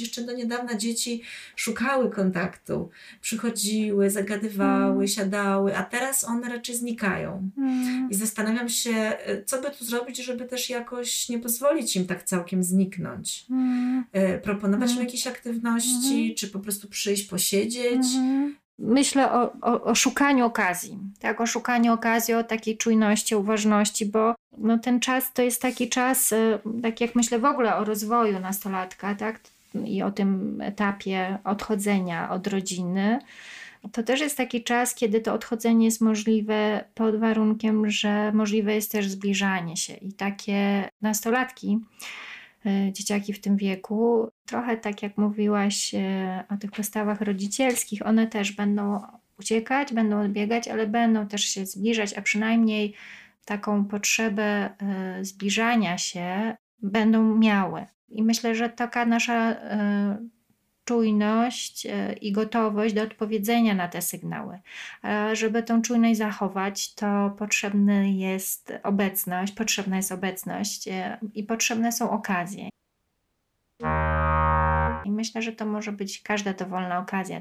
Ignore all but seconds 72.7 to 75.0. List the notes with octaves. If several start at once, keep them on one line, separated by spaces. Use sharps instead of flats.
D#2 D#3